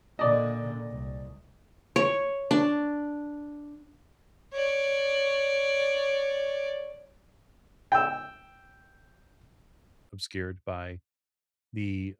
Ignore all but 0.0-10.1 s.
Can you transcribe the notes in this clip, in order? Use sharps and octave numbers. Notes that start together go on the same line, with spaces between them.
A#2 D3 D5 D#5
C2
C#5
D4
C#5 D5
G5 E6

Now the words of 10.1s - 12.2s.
obscured by the